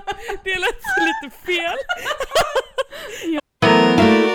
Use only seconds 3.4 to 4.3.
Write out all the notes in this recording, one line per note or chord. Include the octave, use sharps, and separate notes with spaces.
E3 F#3 A3 B3 A#4 C5
A3 A#3 E4 F#4 A#4 D5 F5